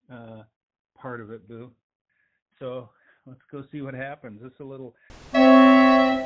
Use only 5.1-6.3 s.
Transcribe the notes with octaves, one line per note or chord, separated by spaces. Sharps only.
C4 C#5 E5